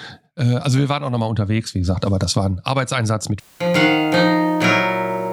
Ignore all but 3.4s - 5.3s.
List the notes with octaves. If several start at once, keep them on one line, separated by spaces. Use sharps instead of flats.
F3
D#3 F5 F#5
F3 D#4
A#2 F#3 E4 A#4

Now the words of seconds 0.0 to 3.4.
Äh, also wir waren auch nochmal unterwegs, wie gesagt, aber das war ein Arbeitseinsatz mit